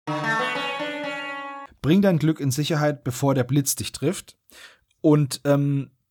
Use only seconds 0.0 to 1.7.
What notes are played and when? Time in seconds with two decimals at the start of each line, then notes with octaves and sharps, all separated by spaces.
0.07 D3
0.24 A3
0.39 B3
0.55 C#4
0.79 D4
1.03 C#4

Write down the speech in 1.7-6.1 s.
Bring dein Glück in Sicherheit, bevor der Blitz dich trifft. Und ähm,